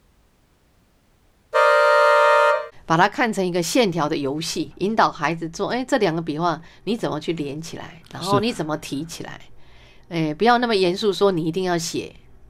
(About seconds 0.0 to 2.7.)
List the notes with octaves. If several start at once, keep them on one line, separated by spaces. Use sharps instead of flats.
A#4 C5 D5 D#5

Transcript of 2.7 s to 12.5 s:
把它看成一个线条的游戏，引导孩子做。哎，这两个笔画你怎么去连起来？然后你怎么提起来？哎，不要那么严肃，说你一定要写